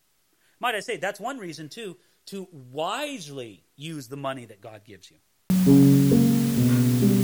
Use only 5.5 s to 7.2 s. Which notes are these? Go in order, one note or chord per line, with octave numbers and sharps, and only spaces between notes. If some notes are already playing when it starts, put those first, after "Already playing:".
Already playing: F#3
C#3
A#3
B2
G3